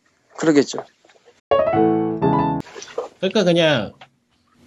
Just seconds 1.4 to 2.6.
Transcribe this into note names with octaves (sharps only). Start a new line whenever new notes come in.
C#5
D#5
E5
A2 E3 A3 F#5
E2 C#3 G#3 A5
B5
A5